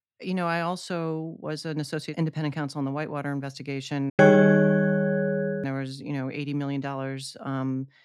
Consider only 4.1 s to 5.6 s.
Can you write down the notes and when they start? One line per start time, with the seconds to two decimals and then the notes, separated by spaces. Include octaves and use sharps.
4.19 D#3 G3 G#4 C#5 F#6 G#6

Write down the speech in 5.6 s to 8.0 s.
There was, you know, $80 million um,